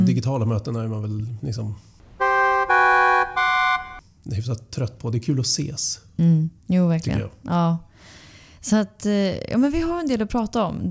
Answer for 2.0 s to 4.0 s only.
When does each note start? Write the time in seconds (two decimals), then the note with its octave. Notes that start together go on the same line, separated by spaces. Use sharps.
2.20 G4 C5
2.69 F#4 B4 G5 G#5
3.37 F#5 C6 D6